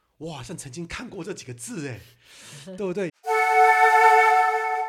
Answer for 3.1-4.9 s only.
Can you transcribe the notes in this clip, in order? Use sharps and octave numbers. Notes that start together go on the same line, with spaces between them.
A4 F#5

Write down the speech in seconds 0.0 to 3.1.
我好像曾经看过这几个字，哎，对不对？